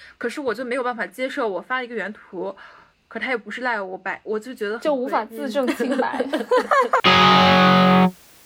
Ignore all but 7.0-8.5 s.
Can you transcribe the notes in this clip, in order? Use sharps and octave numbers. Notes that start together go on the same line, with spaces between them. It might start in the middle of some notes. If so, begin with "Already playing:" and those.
F#3 G#4